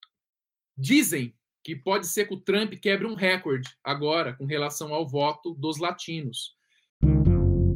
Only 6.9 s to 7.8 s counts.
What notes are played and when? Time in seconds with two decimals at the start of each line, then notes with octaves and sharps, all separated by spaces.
7.03 C#2 D#3
7.25 F#1 F2 F3